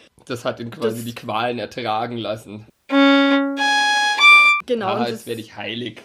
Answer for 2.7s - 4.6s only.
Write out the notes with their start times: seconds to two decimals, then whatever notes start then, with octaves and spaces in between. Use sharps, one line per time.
2.91 C#4
3.59 G#5
4.20 D6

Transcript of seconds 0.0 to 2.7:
Das hat ihn quasi das, die Qualen ertragen lassen.